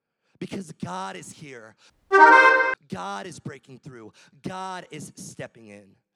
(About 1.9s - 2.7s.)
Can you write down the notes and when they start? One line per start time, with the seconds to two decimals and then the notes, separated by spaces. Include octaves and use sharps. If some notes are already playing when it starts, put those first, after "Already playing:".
2.12 G4
2.19 D#4
2.25 A#4
2.31 C5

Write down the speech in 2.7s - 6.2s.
God is breaking through. God is stepping in.